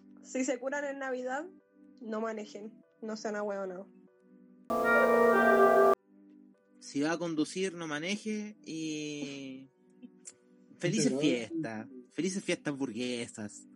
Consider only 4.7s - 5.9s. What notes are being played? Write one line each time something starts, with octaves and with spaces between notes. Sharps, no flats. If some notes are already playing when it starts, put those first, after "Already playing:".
Already playing: F2 E3 A#3
A#4
D5
C5
A#4
F2 E3 A#3 G4
G4